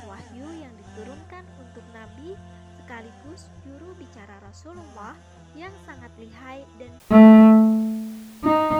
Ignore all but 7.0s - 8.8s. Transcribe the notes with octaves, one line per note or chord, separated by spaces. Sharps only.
A3
D#4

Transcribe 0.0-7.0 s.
wahyu yang diturunkan untuk Nabi sekaligus juru bicara Rasulullah yang sangat lihai dan